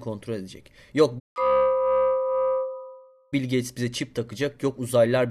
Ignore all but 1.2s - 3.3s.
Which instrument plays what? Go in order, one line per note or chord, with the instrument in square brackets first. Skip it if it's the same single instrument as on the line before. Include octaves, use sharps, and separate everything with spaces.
[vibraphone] C5 B5 D6 D#6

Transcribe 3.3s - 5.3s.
Bill Gates bize çip takacak, yok uzaylılar